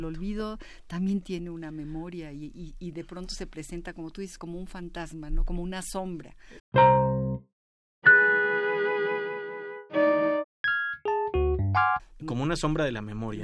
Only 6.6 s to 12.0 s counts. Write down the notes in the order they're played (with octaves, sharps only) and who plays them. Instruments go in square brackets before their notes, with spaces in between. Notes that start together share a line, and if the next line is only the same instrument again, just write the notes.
[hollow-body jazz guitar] C2 C5 A#5
[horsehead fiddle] G#4 B4 [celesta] F#6 A6
[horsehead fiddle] D#4 D5
[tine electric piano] F6 G#6
G#4 A5
D2 F#4
G2
F#5 G#5 C6 D6 F6 G#6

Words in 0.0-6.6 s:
olvido también tiene una memoria y, y, y, de pronto se presenta, como tú dices, como un fantasma, ¿no? Como una sombra.